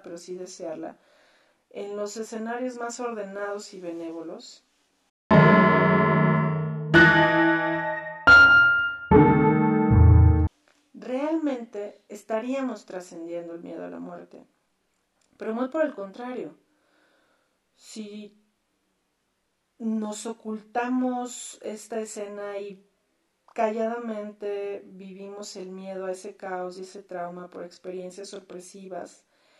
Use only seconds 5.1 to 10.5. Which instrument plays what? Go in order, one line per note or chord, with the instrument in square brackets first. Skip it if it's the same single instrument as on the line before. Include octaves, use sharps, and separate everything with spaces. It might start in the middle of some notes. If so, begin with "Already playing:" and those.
[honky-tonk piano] F#2 G#3 [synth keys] D#3 A3
[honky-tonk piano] E3 F#6 [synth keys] D#5 A5 A#6
[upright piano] F6
[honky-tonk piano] D#3 A4 [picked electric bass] G3 A3
[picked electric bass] E2 A2 C3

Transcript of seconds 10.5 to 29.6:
realmente estaríamos trascendiendo el miedo a la muerte. Pero muy por el contrario, si nos ocultamos esta escena y calladamente vivimos el miedo a ese caos y ese trauma por experiencias sorpresivas,